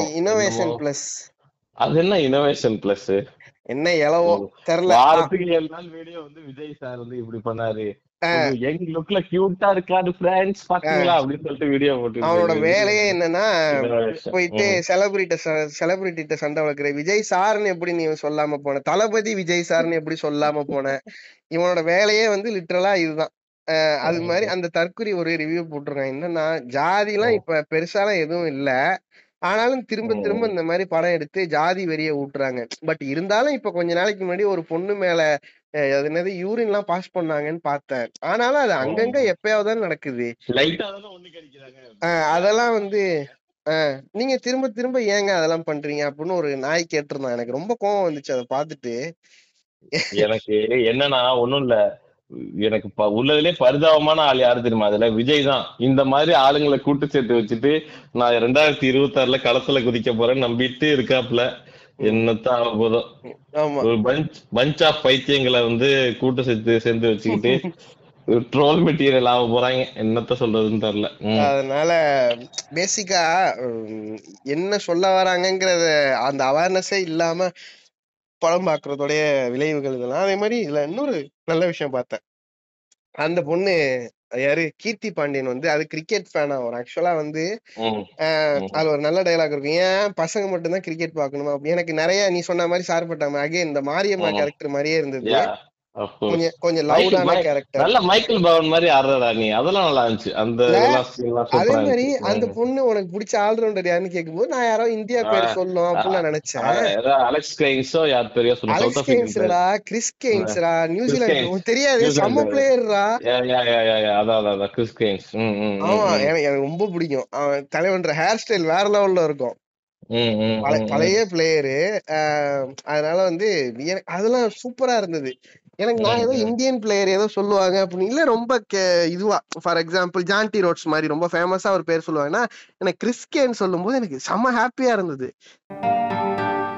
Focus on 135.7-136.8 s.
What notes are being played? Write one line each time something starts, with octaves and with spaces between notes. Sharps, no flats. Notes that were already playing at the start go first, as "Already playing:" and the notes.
Already playing: D3 G3
A#3
G3 A4
D4 G4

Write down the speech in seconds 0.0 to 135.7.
இனோவேஷன். பிளஸ் அது என்ன இனோவேஷன் பிளஸ் என்ன எலவோ தெரியல. வாரத்துக்கு ஏழு நாள் வீடியோ வந்து விஜய் சார் வந்து இப்படி பண்ணாரு. எங் லுக்ல கியூட்டா இருக்காரு ஃப்ரெண்ட்ஸ் பாத்தீங்களா? அப்படின்னு சொல்லிட்டு வீடியோ போட்டு அவனோட வேலையே என்னன்னா. போயிட்டு. செலிபிரிட்ட செலிபிரிட்டிட்ட சண்டை வளர்க்குற விஜய் சார்னு எப்படி நீ சொல்லாம போன? தளபதி விஜய் சார்னு எப்படி சொல்லாம போன? இவனோட வேலையே வந்து லிட்டரலா இதுதான். அது மாதிரி அந்த தற்குறி ஒரு ரிவ்யூ போட்டிருக்கான் என்னன்னா ஜாதி எல்லாம் இப்ப பெருசாலாம் எதுவும் இல்ல. ஆனாலும் திரும்ப. திரும்ப இந்த மாதிரி படம் எடுத்து ஜாதி வெறிய ஊட்டுறாங்க பட் இருந்தாலும் இப்ப கொஞ்ச நாளைக்கு முன்னாடி ஒரு பொண்ணு மேல அது என்னது யூரின் எல்லாம் பாஸ் பண்ணாங்கன்னு பார்த்தேன். ஆனாலும் அது அங்கங்க எப்பயாவது நடக்குது. லைட்டா தானே ஒண்ணு கிடைக்கிறாங்க ஆஹ் அதெல்லாம் வந்து ஆஹ் நீங்க திரும்ப திரும்ப ஏங்க அதெல்லாம் பண்றீங்க அப்படின்னு ஒரு நாய் கேட்டிருந்தான். எனக்கு ரொம்ப கோவம் வந்துச்சு அதை பார்த்துட்டு. எனக்கு என்னன்னா ஒண்ணும் இல்ல. எனக்கு உள்ளதுலயே பரிதாபமான ஆள் யாரு தெரியுமா? அதுல விஜய் தான். இந்த மாதிரி ஆளுங்களை கூட்டு சேர்த்து வச்சுட்டு நான் ரெண்டாயிரத்தி இருபத்தி ஆறுல களத்துல குதிக்க போறேன்னு நம்பிட்டு இருக்காப்ல என்னத்தான் போதும் ஒரு பஞ்ச் பஞ்ச் ஆஃப் பைத்தியங்களை வந்து கூட்டு சேர்த்து சேர்ந்து வச்சுக்கிட்டு ட்ரோல் மெட்டீரியல் ஆக போறாங்க. என்னத்த சொல்றதுன்னு தெரியல. அதனால பேசிக்கா என்ன சொல்ல வராங்கங்கிறத அந்த அவேர்னஸே இல்லாம படம் பாக்குறதோடைய விளைவுகள் இதெல்லாம். அதே மாதிரி இதுல இன்னொரு நல்ல விஷயம் பார்த்தேன். அந்த பொண்ணு யாரு? கீர்த்தி பாண்டியன் வந்து அது கிரிக்கெட் ஃபேனா வரும் ஆக்சுவலா வந்து. அதுல ஒரு நல்ல டைலாக் இருக்கும். ஏன் பசங்க மட்டும்தான் கிரிக்கெட் பார்க்கணுமா? அப்படி எனக்கு நிறைய நீ சொன்ன மாதிரி சார்பட்டாம அகைன் இந்த மாரியம்மா. கேரக்டர் மாதிரியே இருந்தது. கொஞ்சம் கொஞ்சம் லவுடான கேரக்டர் நல்ல மைக்கேல் பவன் மாதிரி ஆடுறடா நீ? அதெல்லாம் நல்லா இருந்துச்சு. அந்த அதே மாதிரி அந்த. பொண்ணு உனக்கு பிடிச்ச ஆல்ரவுண்டர் யாருன்னு கேட்கும்போது நான் யாரோ இந்தியா பேர் சொல்லும் அப்படின்னு நான் நினைச்சேன். அலெக்ஸ் கிரைன்ஸோ யார் பெரிய சவுத் அலெக்ஸ் ஆப்பிரிக்கன் பிளேயர் கெய்ன்ஸ்ரா கிறிஸ் கெய்ன்ஸ்ரா நியூசிலாந்து கெய்ன்ஸ். உனக்கு தெரியாது. செம்ம. பிளேயர்ரா அதான் அதான் கிறிஸ் ஆமா. எனக்கு ரொம்ப பிடிக்கும். அவன் தலைவன்ற ஹேர் ஸ்டைல் வேற லெவல்ல இருக்கும். பழைய பிளேயரு அதனால வந்து அதெல்லாம் சூப்பரா இருந்தது. எனக்கு நான் ஏதோ. இந்தியன் பிளேயர் ஏதோ சொல்லுவாங்க அப்படின்னு. இல்ல ரொம்ப இதுவா. ஃபார் எக்ஸாம்பிள் ஜான்டி ரோட்ஸ் மாதிரி ரொம்ப ஃபேமஸா ஒரு பேர் சொல்லுவாங்கன்னா எனக்கு கிறிஸ்கேன்னு சொல்லும்போது எனக்கு செம்ம ஹாப்பியா இருந்தது.